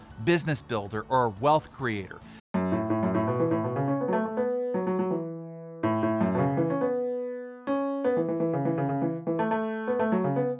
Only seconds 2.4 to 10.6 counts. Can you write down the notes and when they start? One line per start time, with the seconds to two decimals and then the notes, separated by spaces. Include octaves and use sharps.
2.54 F#2
2.72 A2
2.90 A2
3.03 F#2
3.14 A2
3.27 B2
3.40 E3
3.51 A2
3.64 B2
3.76 C#3
3.88 C#4
4.01 B3
4.08 F#3
4.13 A3
4.26 A3
4.37 B3
4.74 F#3
4.87 F#3
4.99 F#3
5.11 E3
5.83 A2
6.03 A2
6.21 F#2
6.35 B2
6.38 C#3
6.57 E3
6.70 C#4
6.81 B3
7.67 C#4
8.04 B3
8.17 E3
8.28 E3
8.40 E3
8.53 C#3
8.65 E3
8.78 C#3
8.89 C#3
9.02 E3
9.27 E3
9.39 A3
9.51 A3
9.88 B3
9.99 A3
10.12 F#3
10.24 C#3
10.36 B3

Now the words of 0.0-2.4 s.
business builder, or wealth creator.